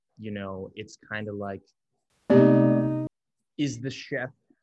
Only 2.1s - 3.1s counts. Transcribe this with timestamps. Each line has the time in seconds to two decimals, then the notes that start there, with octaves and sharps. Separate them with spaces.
2.30 C3 G#3 A3 B3 C4 D#4 G4 D5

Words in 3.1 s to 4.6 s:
is the chef